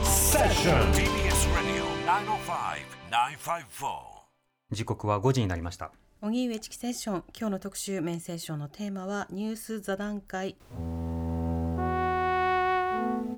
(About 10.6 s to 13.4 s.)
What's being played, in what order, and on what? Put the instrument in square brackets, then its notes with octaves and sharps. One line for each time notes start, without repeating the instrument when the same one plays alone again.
[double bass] E2
[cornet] F#4
[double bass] A3 B3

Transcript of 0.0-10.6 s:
セッション TBS Radio 905-954 時刻は5時になりました荻上チキセッション。今日の特集メインセッションのテーマはニュース座談会。